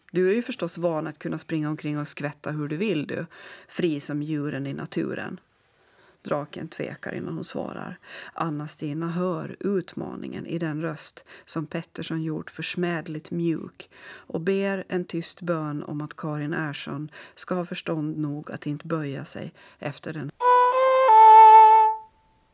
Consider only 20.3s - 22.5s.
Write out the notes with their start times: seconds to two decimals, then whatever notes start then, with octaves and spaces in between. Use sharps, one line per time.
20.42 B4
20.75 C5
21.08 A4